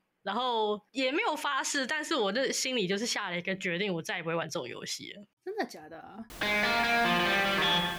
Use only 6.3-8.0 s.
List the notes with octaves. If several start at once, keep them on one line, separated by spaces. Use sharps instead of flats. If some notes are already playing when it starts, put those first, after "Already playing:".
G#3
A#3
A#3
F3
F3
G3
G3
D#3
F3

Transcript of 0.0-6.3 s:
然后也没有发誓，但是我的心里就是下了一个决定，我再也不会玩这种游戏了。真的假的啊？